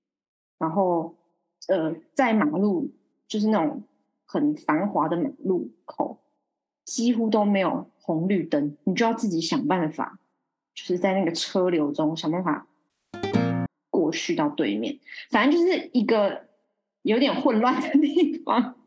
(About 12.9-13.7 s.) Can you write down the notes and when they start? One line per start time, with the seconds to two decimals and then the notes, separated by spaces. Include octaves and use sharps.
13.14 F4
13.23 G4
13.33 A#2 F3 A#3 C4 A#4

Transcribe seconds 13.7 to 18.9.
过去到对面。反正就是一个有点混乱的地方。